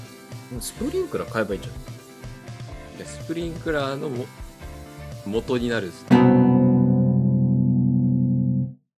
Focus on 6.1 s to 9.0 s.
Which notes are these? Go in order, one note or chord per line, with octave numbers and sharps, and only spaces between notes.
C2 F#2 B2 B3 C4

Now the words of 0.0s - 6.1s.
うスプリンクラー買えばいいじゃんいやスプリンクラーのも元になる